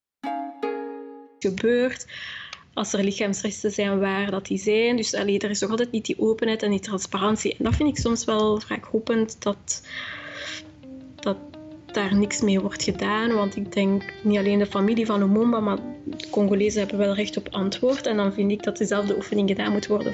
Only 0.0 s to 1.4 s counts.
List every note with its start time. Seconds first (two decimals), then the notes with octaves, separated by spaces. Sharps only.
0.23 C#4 D#4 F5
0.62 C#4 G#4 A#4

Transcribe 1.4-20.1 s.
gebeurd. Als er lichaamsresten zijn, waar dat die zijn. Dus allee, er is nog altijd niet die openheid en die transparantie. En dat vind ik soms wel vraaghopend dat, dat daar niks mee wordt gedaan. Want ik denk niet alleen de familie van Lumumba, maar de Congolezen hebben wel recht op antwoord. En dan vind ik dat dezelfde oefening gedaan moet worden